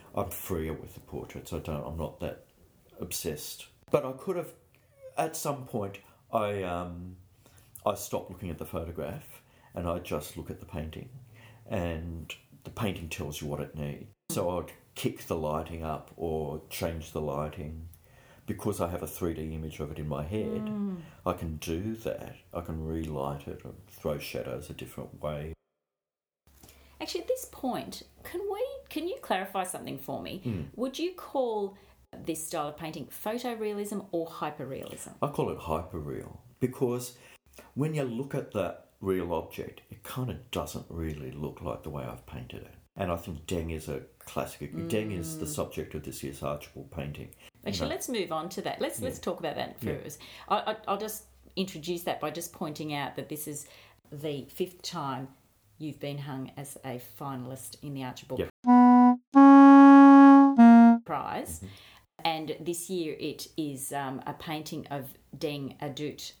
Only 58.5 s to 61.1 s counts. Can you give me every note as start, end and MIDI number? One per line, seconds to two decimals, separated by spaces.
58.67 59.10 59
59.36 60.52 61
60.58 60.92 58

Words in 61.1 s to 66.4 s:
Prize, mm-hmm. And this year it is um, a painting of Deng Adut.